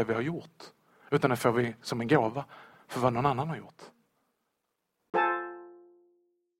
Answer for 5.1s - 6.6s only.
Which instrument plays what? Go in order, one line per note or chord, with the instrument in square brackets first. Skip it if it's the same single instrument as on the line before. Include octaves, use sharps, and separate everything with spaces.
[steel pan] F4 A4 C5 G#5 A5